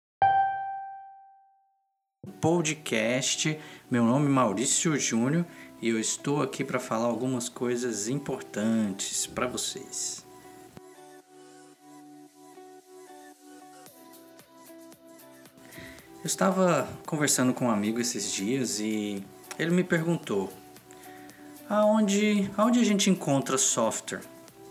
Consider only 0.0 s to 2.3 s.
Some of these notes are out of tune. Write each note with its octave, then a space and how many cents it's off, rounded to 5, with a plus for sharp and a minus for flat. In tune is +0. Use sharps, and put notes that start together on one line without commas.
G5 -5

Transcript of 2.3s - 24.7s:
podcast. Meu nome é Maurício Júnior e eu estou aqui para falar algumas coisas importantes para vocês. Eu estava conversando com um amigo esses dias e ele me perguntou: aonde, aonde a gente encontra software?